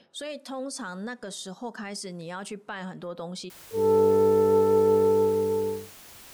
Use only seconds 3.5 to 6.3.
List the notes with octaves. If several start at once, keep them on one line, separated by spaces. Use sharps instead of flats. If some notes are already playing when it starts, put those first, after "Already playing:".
G2 A4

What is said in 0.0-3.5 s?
所以通常那个时候开始，你要去办很多东西。